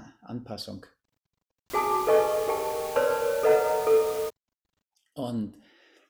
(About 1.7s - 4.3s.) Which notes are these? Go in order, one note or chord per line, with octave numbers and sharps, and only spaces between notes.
F#4 G#4 G#5 A5 D#6
A4 B4 D#5 G#5 C#6
G4 A#4 G5 A5
A#4 B4 C#5 D5 A5 C6
A4 B4 D#5 F#5 A#5
A4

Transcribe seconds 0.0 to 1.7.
Anpassung.